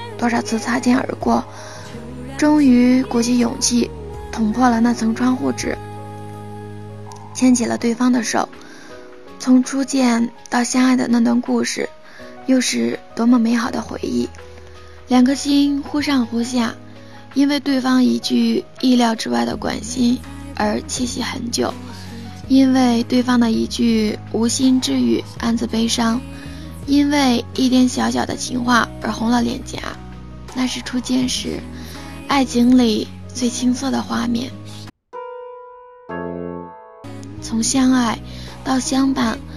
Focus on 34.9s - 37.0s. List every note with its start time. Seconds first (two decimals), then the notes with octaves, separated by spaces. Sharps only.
35.13 A#4 B4
36.09 F2 A3 G#4 C#5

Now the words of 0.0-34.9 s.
多少次擦肩而过，终于鼓起勇气捅破了那层窗户纸。牵起了对方的手，从初见到相爱的那段故事，又是多么美好的回忆。两颗心忽上忽下，因为对方一句意料之外的关心而窃喜很久，因为对方的一句无心之语暗自悲伤，因为一点小小的情话而红了脸颊。那是初见时，爱情里最青涩的画面。